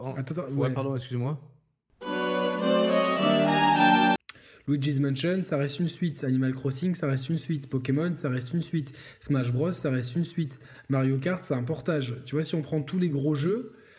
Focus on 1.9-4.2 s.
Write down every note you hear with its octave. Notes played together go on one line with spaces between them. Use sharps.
F#3 B3 D4 B4 C#5
F#3 A3 C4 C5 D5
C#5 D#5
D#3 G3 A#3 D4 D5 E5
G#5 A#5
F#3 A#3 D4 G5 A5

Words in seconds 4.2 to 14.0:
Luigi's Mansion, ça reste une suite. Animal Crossing, ça reste une suite. Pokémon, ça reste une suite. Smash Bros, ça reste une suite. Mario Kart, c'est un portage. Tu vois, si on prend tous les gros jeux,